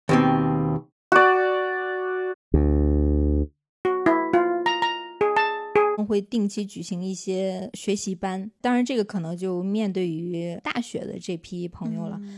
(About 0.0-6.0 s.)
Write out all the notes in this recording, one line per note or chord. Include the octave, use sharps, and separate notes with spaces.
D#2 B2 C4
F#4 D5
D2
F#4
E4
F4
A#5
A#5
G#4
A5
G#4